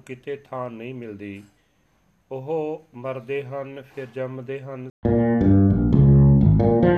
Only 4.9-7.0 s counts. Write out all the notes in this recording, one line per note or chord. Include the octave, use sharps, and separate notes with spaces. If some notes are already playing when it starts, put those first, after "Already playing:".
A#2
G2
A#1
C#2
G#1
A#2
F3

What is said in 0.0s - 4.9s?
ਕਿਤੇ ਥਾਂ ਨਹੀਂ ਮਿਲਦੀ। ਉਹ ਮਰਦੇ ਹਨ, ਫਿਰ ਜੰਮਦੇ ਹਨ,